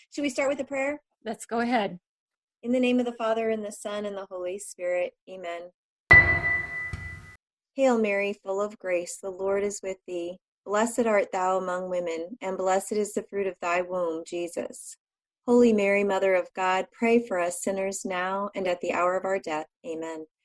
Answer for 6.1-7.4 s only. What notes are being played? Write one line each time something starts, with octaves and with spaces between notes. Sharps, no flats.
B6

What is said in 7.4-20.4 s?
Hail Mary, full of grace, the Lord is with thee. Blessed art thou among women, and blessed is the fruit of thy womb, Jesus. Holy Mary, Mother of God, pray for us sinners now and at the hour of our death. Amen.